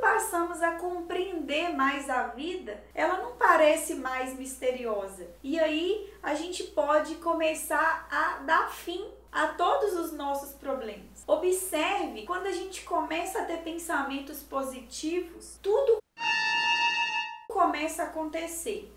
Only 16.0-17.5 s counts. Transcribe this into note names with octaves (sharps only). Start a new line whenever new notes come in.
A5 A#5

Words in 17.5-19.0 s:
começa a acontecer.